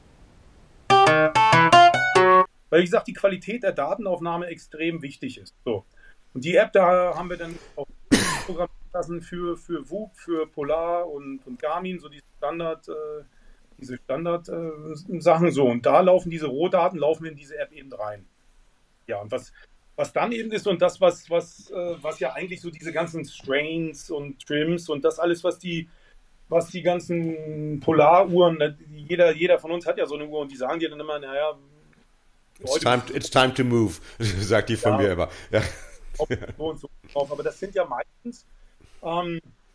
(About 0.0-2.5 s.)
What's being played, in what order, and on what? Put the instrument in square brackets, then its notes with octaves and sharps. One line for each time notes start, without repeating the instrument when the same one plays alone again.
[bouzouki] G4
D#3
A3
E3
F4
F#5
F#3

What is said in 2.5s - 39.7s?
Weil, wie gesagt, die Qualität der Datenaufnahme extrem wichtig ist. So. Und die App, da haben wir dann auch programmieren lassen für, für WUP, für Polar und, und Garmin, so diese Standard, äh, diese Standard-Sachen. Äh, so, und da laufen diese Rohdaten, laufen in diese App eben rein. Ja, und was, was dann eben ist und das, was, was, äh, was ja eigentlich so diese ganzen Strains und Trims und das alles, was die, was die ganzen Polaruhren, ne, jeder, jeder von uns hat ja so eine Uhr und die sagen dir dann immer, naja, It's time, it's time to move, sagt die von ja, mir immer. Ja. So und so drauf. Aber das sind ja meistens, ähm,